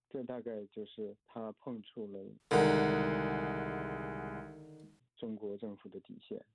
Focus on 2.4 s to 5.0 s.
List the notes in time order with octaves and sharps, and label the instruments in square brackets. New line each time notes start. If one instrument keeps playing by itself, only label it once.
[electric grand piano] C2 G#3 F#5 [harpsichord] D3 D#3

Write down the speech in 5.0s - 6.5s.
中国政府的底线。